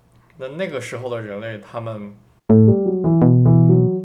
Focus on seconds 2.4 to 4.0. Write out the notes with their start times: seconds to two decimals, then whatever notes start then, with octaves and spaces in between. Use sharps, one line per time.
2.49 A2 A3
2.68 G3
2.86 F#3
3.04 E3
3.22 B2
3.45 E3
3.69 F#3